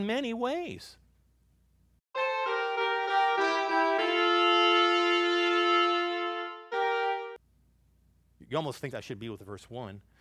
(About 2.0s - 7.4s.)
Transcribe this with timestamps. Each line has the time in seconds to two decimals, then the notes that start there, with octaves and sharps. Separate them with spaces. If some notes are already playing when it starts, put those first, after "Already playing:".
2.16 A4 C5
2.46 G4 A#4
2.77 G4 A#4
3.08 G4 A#4
3.37 E4 G4
3.69 E4 G4
3.98 F4 A4
6.72 G4 A#4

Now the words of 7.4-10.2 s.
You almost think that should be with verse 1.